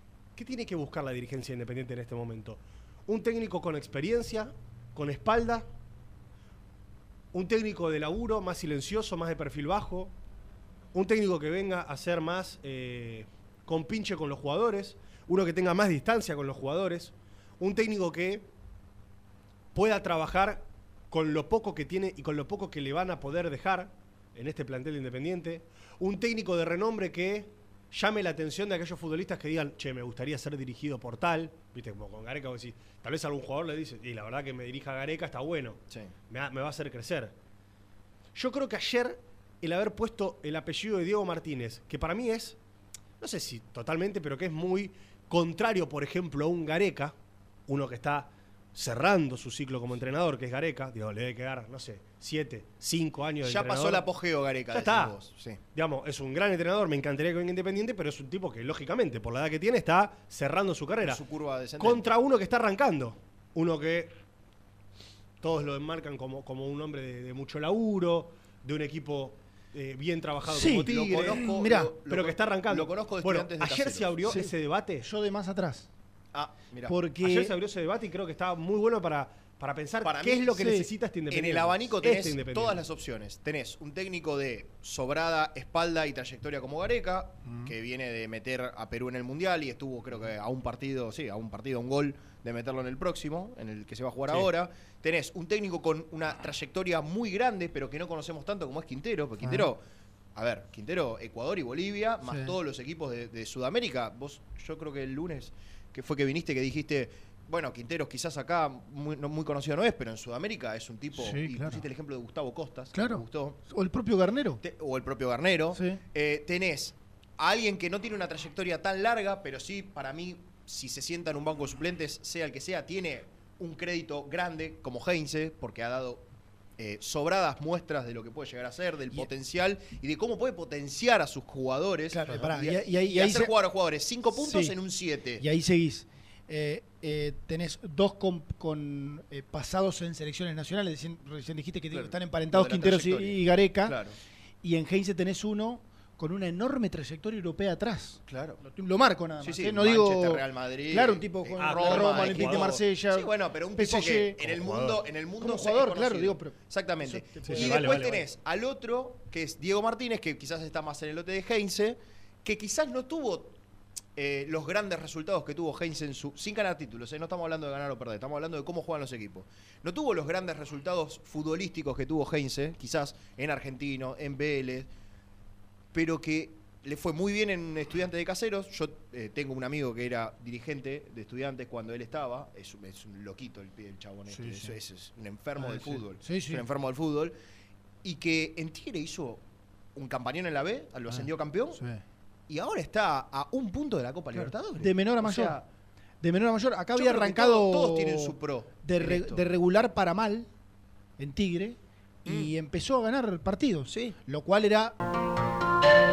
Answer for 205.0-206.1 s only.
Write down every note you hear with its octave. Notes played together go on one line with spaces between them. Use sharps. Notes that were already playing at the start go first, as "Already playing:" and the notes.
Already playing: A#2 F3 F4
A#3
A#2
F4
F3 D5